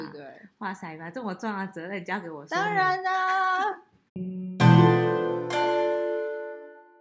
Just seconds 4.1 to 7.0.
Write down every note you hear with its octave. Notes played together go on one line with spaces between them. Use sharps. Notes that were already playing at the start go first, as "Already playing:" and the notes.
F#3
B2 E3 G#3 B3 D4 C5
F4 A4
D4 C6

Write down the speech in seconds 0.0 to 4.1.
对对，哇塞，把这么重要的责任交给我，当然啦、